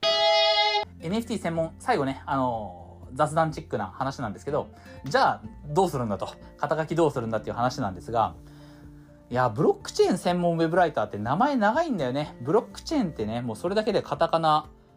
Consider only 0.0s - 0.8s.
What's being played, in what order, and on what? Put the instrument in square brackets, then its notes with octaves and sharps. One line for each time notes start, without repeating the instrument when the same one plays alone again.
[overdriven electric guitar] G#4 [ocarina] E5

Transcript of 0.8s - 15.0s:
NFT 専門、最後ね、あの、雑談チックな話なんですけど、じゃあ、どうするんだと。肩書きどうするんだっていう話なんですが、いや、ブロックチェーン専門ウェブライターって名前長いんだよね。ブロックチェーンってね、もうそれだけでカタカナ